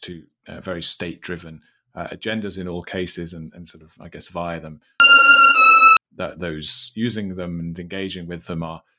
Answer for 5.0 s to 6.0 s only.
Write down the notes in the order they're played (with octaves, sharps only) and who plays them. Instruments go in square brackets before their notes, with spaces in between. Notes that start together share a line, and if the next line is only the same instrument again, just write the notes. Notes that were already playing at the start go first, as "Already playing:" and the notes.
Already playing: [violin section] F6
E6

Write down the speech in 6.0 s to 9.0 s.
That those using them and engaging with them are